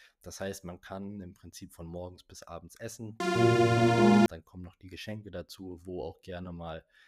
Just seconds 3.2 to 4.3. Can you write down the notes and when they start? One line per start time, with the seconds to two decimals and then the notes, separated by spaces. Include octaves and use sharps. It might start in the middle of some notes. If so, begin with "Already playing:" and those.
Already playing: F#3 F4
3.35 A#2
3.55 A#2
3.77 A#3
3.98 G#3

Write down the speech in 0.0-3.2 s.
Das heißt, man kann im Prinzip von morgens bis abends essen.